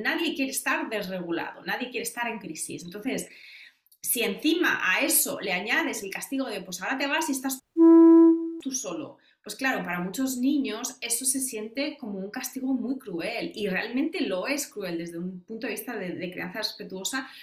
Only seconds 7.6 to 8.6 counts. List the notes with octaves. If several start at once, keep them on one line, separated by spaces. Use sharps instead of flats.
E4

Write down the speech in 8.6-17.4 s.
tú solo, pues claro, para muchos niños eso se siente como un castigo muy cruel y realmente lo es cruel desde un punto de vista de, crianza respetuosa